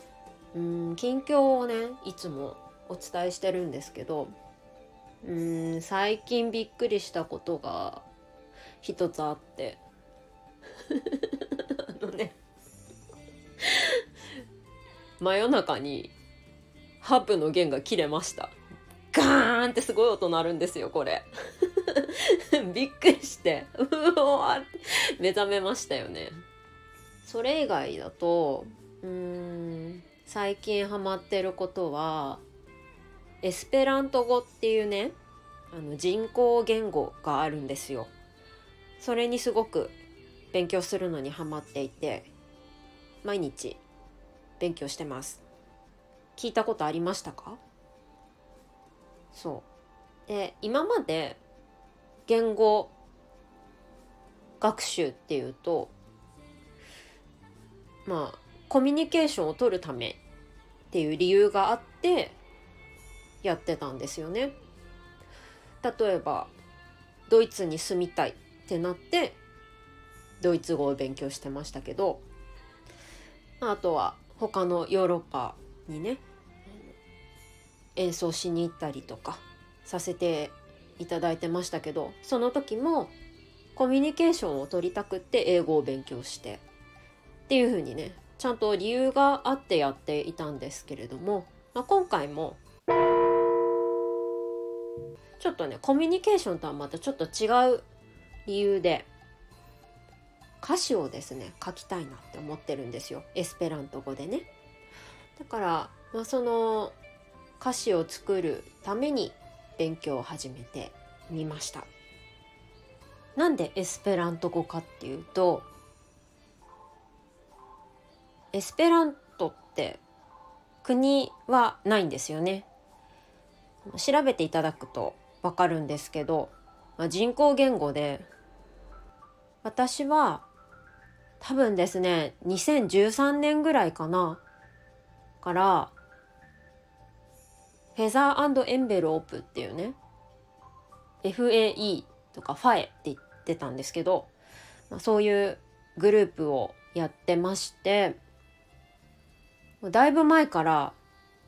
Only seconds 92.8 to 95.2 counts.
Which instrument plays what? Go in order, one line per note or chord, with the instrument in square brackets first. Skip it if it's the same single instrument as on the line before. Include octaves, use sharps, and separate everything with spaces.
[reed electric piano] F4 A#4 E5 B5